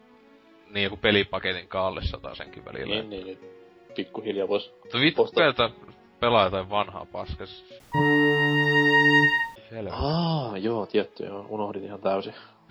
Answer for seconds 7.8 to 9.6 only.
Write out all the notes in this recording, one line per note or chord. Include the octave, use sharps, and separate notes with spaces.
D3 A#5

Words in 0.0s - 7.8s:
Niin, joku pelipaketin kaalle senkin välillä. Niin, niin, niin. Pikkuhiljaa vois... Mutta vittu pelata pelaa jotain vanhaa paskas.